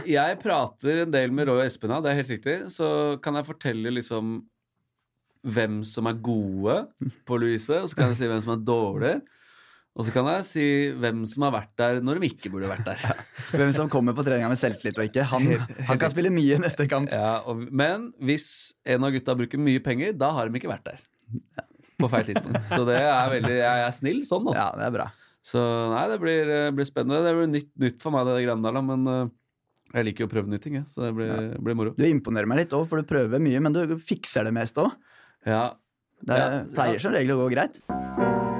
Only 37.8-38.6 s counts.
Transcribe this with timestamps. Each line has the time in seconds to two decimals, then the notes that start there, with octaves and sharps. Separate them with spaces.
37.90 C2
38.17 B2 G3 A#3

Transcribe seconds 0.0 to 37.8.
jeg prater en del med Roy og Espen, det er helt riktig. Så kan jeg fortelle liksom hvem som er gode på Louise, og så kan jeg si hvem som er dårlige. Og så kan jeg si hvem som har vært der når de ikke burde vært der. Hvem som kommer på treninga med selvtillit og ikke. Han, han kan spille mye neste kamp. Ja, og, men hvis en av gutta bruker mye penger, da har de ikke vært der. På feil tidspunkt. Så det er veldig, jeg er snill sånn, altså. Ja, det er bra. Så nei, det blir, eh, blir spennende. Det blir nytt, nytt for meg, det Grendal, men eh, jeg liker jo å prøve nye ting, jeg. Så det blir, blir moro. Du imponerer meg litt òg, for du prøver mye, men du fikser det meste òg. Ja, Det Ja, pleier som regel å gå greit.